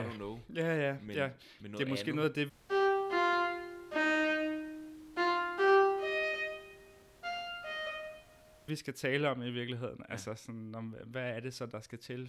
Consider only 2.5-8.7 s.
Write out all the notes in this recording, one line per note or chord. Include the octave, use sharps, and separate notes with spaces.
G4
F4
D#4
F4
G4
D#5
F5
D#5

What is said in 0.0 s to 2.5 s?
ja. don't know. Ja, ja, men, ja. Men det er måske andet. noget af det,